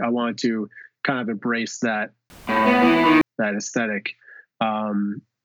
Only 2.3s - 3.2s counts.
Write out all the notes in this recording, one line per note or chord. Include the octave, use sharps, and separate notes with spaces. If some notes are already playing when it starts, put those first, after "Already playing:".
A2
B3
E3
D#3